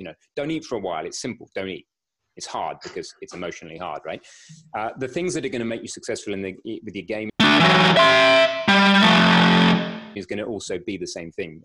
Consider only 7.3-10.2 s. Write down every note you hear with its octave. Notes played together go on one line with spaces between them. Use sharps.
A3 D4
E3 F#3
E5 C6
G3
F3 A3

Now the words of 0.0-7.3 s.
You know, don't eat for a while. It's simple. Don't eat. It's hard because it's emotionally hard, right? Uh, the things that are going to make you successful in the, with your game